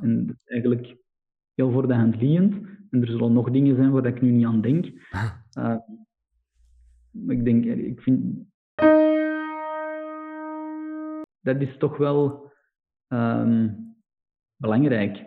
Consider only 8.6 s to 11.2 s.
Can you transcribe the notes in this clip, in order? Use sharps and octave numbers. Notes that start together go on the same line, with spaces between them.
D#4 D#5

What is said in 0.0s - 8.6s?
En dat is eigenlijk heel voor de hand liggend. En er zullen nog dingen zijn waar ik nu niet aan denk. Uh, ik denk, ik vind,